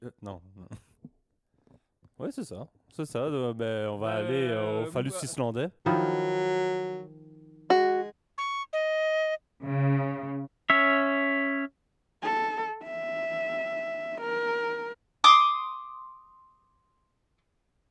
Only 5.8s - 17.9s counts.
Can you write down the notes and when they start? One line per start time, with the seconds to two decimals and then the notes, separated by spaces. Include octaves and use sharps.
5.86 D#3 F3 F#3 E4
7.70 G#3 F#4
8.38 C#6
8.73 D#5
9.66 C#3
10.70 C#4 C#5 E5
12.23 A4
12.84 E5
14.22 A#4
15.24 C6 D6 D#6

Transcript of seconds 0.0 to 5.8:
euh, non. non. Ouais, c'est ça. C'est ça. euh, ben, on va Euh, aller euh, au phallus bah- islandais.